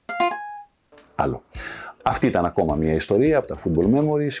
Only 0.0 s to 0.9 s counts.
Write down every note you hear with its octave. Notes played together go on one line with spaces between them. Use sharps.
F5
F4
G#5